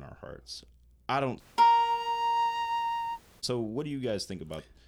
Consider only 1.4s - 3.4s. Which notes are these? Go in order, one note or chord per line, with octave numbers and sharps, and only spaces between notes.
A#4 A#5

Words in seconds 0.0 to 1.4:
our hearts. I don't.